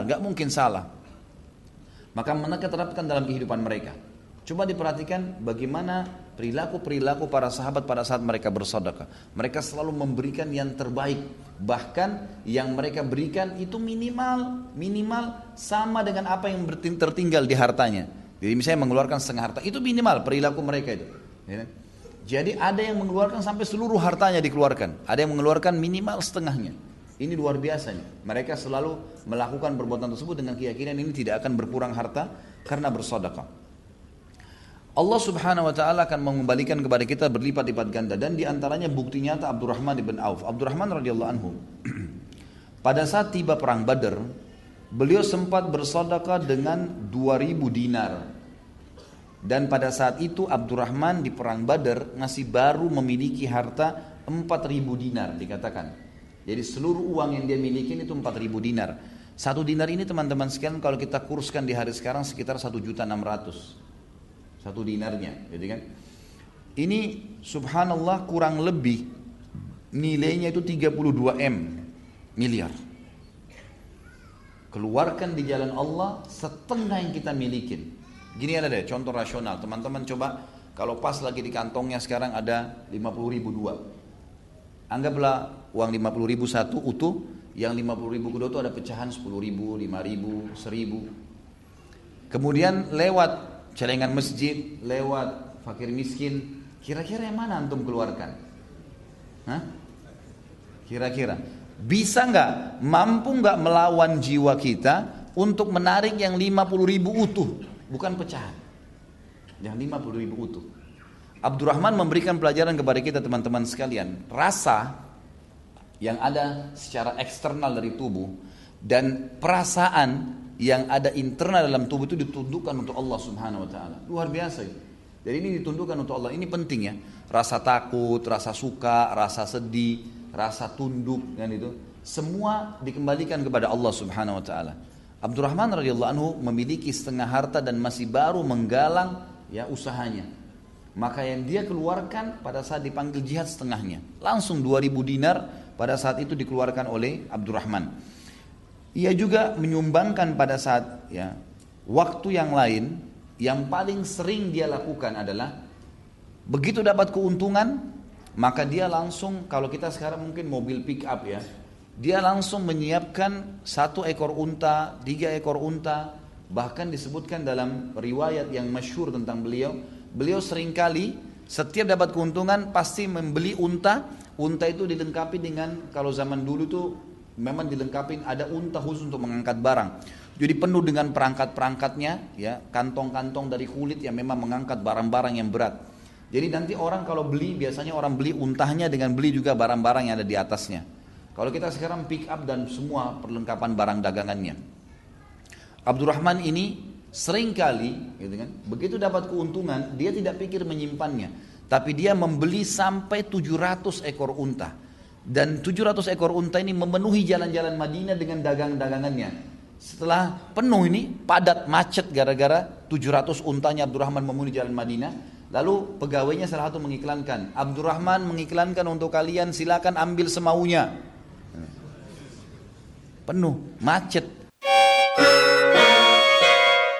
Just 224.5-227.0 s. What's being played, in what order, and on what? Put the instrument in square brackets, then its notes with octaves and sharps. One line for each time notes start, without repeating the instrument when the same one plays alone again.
[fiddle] C#5 G5
[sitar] C#3 C#4 [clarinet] B4 [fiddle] E6
[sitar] A3 A#3 F4 [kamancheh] C#5 D#5 [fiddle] C#6
[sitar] B4 C5 [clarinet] F5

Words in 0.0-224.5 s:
Enggak mungkin salah. Maka mereka terapkan dalam kehidupan mereka. Coba diperhatikan bagaimana perilaku-perilaku para sahabat pada saat mereka bersedekah. Mereka selalu memberikan yang terbaik. Bahkan yang mereka berikan itu minimal, minimal sama dengan apa yang tertinggal di hartanya. Jadi misalnya mengeluarkan setengah harta, itu minimal perilaku mereka itu. Ya. Jadi ada yang mengeluarkan sampai seluruh hartanya dikeluarkan. Ada yang mengeluarkan minimal setengahnya. Ini luar biasanya. Mereka selalu melakukan perbuatan tersebut dengan keyakinan ini tidak akan berkurang harta karena bersedekah. Allah subhanahu wa ta'ala akan mengembalikan kepada kita berlipat-lipat ganda. Dan di antaranya bukti nyata Abdurrahman ibn Auf. Abdurrahman radhiyallahu anhu. Pada saat tiba perang Badar beliau sempat bersodakah dengan 2000 dinar. Dan pada saat itu Abdurrahman di perang Badar masih baru memiliki harta 4000 dinar dikatakan. Jadi seluruh uang yang dia miliki itu 4000 dinar. Satu dinar ini teman-teman sekalian kalau kita kurskan di hari sekarang sekitar 1 juta 600 satu dinarnya gitu kan? Ini subhanallah kurang lebih nilainya itu 32 M miliar. Keluarkan di jalan Allah setengah yang kita milikin. Gini ada deh contoh rasional. Teman-teman coba kalau pas lagi di kantongnya sekarang ada 50 ribu dua. Anggaplah uang 50 ribu satu utuh yang 50 ribu kedua itu ada pecahan 10 ribu, 5 ribu, 1000 kemudian lewat celengan masjid, lewat fakir miskin, kira-kira yang mana antum keluarkan? Hah? Kira-kira bisa nggak, mampu nggak melawan jiwa kita untuk menarik yang 50 ribu utuh, bukan pecahan, yang 50 ribu utuh. Abdurrahman memberikan pelajaran kepada kita teman-teman sekalian, rasa yang ada secara eksternal dari tubuh dan perasaan yang ada internal dalam tubuh itu ditundukkan untuk Allah Subhanahu wa taala. Luar biasa itu. Jadi ini ditundukkan untuk Allah. Ini penting ya. Rasa takut, rasa suka, rasa sedih, rasa tunduk dan itu semua dikembalikan kepada Allah Subhanahu wa taala. Abdurrahman radhiyallahu anhu memiliki setengah harta dan masih baru menggalang ya usahanya. Maka yang dia keluarkan pada saat dipanggil jihad setengahnya. Langsung 2000 dinar pada saat itu dikeluarkan oleh Abdurrahman. Ia juga menyumbangkan pada saat ya waktu yang lain yang paling sering dia lakukan adalah begitu dapat keuntungan maka dia langsung kalau kita sekarang mungkin mobil pick up ya dia langsung menyiapkan satu ekor unta, tiga ekor unta bahkan disebutkan dalam riwayat yang masyhur tentang beliau beliau sering kali setiap dapat keuntungan pasti membeli unta unta itu dilengkapi dengan kalau zaman dulu tuh memang dilengkapi ada unta khusus untuk mengangkat barang. Jadi penuh dengan perangkat-perangkatnya, ya kantong-kantong dari kulit yang memang mengangkat barang-barang yang berat. Jadi nanti orang kalau beli biasanya orang beli untahnya dengan beli juga barang-barang yang ada di atasnya. Kalau kita sekarang pick up dan semua perlengkapan barang dagangannya. Abdurrahman ini sering kali, gitu kan, begitu dapat keuntungan dia tidak pikir menyimpannya, tapi dia membeli sampai 700 ekor unta. Dan 700 ekor unta ini memenuhi jalan-jalan Madinah dengan dagang-dagangannya. Setelah penuh ini, padat, macet gara-gara 700 untanya Abdurrahman memenuhi jalan Madinah. Lalu pegawainya salah satu mengiklankan, Abdurrahman mengiklankan untuk kalian silakan ambil semaunya. Penuh, macet,